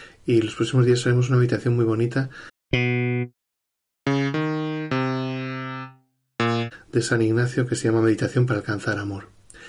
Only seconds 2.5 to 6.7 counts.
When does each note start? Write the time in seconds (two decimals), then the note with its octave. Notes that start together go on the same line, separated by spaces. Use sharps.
2.73 B2
4.07 C#3
4.34 D#3
4.91 C3
6.40 A#2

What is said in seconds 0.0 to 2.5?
y los próximos días haremos una meditación muy bonita